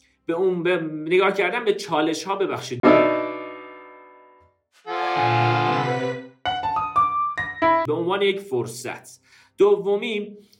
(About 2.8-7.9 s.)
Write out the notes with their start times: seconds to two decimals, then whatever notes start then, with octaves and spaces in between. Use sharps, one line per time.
2.83 B2 D4 D#4 A4 D5 E5
4.87 F3 A4 D5 F#5 G#5
5.17 A#2 D3 F5 G#5
5.63 C3 B4 B6
6.45 F#5
6.63 A5
6.76 D#6
6.96 D6
7.38 A#6
7.62 E4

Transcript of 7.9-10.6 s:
به عنوان یک فرصت. دومی